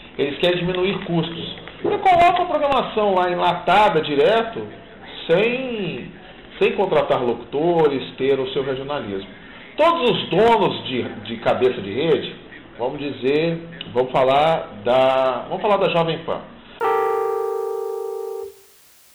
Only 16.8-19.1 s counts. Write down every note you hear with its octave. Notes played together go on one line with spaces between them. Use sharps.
G4 A4 A#4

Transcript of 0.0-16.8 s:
eles querem diminuir custos. E coloca a programação lá enlatada direto, sem, sem contratar locutores, ter o seu regionalismo. Todos os donos de, de cabeça de rede, vamos dizer, vamos falar da, vamos falar da Jovem Pan.